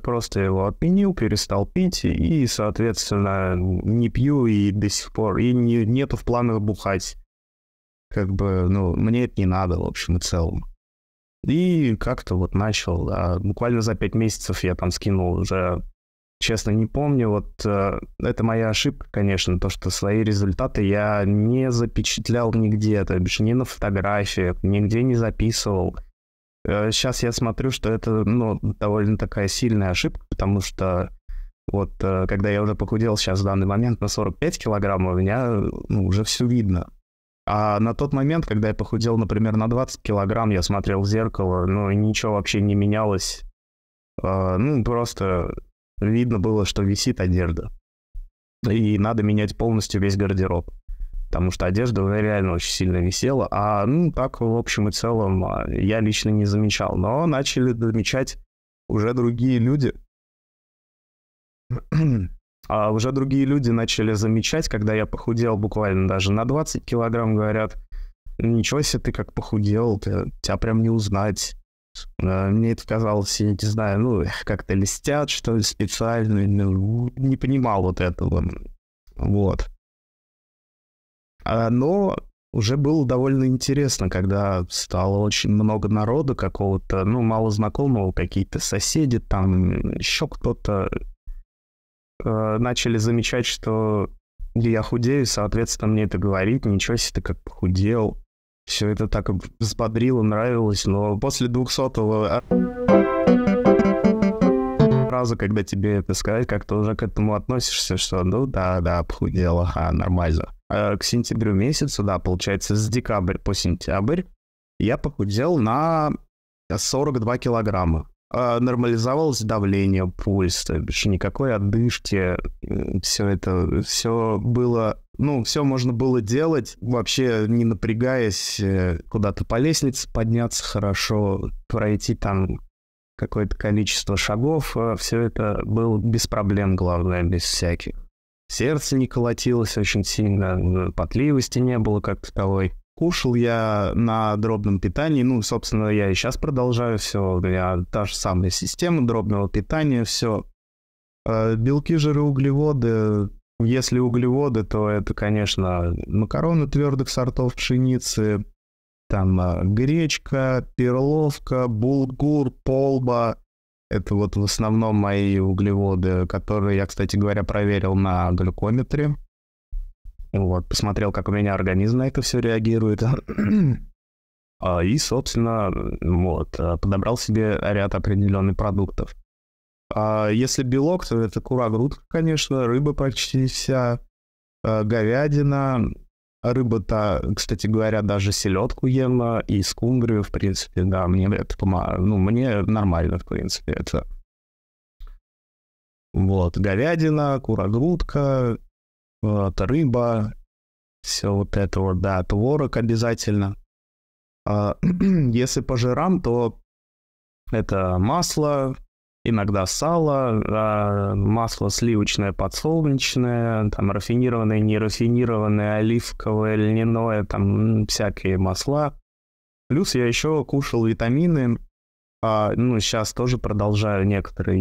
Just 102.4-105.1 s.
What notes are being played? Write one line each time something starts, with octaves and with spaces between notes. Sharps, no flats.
F#3 B3
G3 E4 G4 C5
F#3 B3
G3
G3 E4 G4 C5
A3
G3
G3 A3
G3
F#3 C4 G4
D3 A3
C3